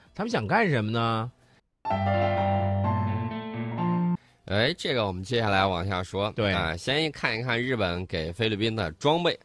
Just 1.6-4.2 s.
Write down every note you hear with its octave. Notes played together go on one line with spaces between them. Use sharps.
A5
G2 E5 G5
D5 F5
F4
E5 G5
G2 G5 A#5
G2
A#2 A5 C6
A3
A3
A#2
A#5
F3 A5 C6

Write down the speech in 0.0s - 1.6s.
他们想干什么呢？